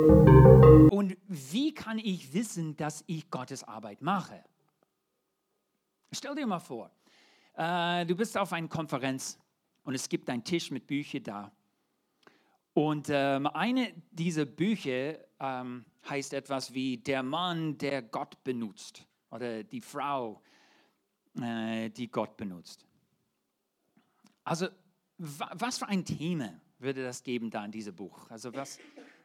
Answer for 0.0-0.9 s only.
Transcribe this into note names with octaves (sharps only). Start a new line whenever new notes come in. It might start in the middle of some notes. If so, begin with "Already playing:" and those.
Already playing: D#3
C2
C3
C2
D#3